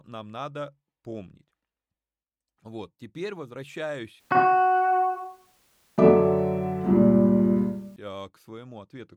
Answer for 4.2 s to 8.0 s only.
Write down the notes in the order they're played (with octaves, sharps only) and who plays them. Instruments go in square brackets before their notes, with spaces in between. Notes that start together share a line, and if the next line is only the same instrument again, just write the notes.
[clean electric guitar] F#4
[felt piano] F#2 D3 F#3 A4 E5 D6
C#2 G2 A#2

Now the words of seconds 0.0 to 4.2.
нам надо помнить. Вот, теперь возвращаюсь